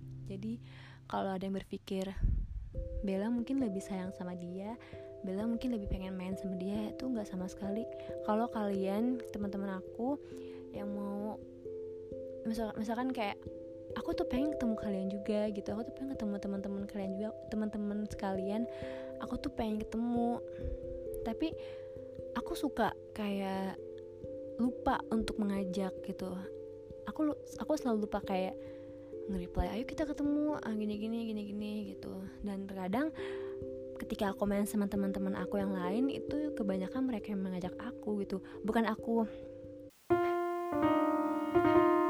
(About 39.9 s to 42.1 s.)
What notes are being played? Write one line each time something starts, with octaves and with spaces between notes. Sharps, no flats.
F4
D4
D#4
F4
D#4
F4